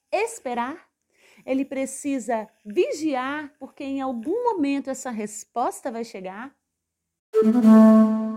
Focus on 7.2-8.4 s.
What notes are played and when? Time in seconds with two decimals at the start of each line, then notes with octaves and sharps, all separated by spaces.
7.34 A4
7.43 A3
7.53 B3
7.62 A3